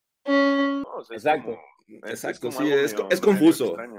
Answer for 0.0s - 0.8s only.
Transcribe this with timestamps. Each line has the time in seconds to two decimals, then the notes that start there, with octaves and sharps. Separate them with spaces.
0.27 C#4